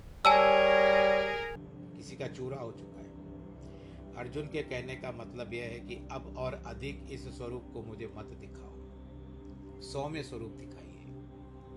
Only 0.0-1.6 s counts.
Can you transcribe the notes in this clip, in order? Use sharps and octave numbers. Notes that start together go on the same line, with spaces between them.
G3 G#4 A#4 C#5 G#5 A5 E6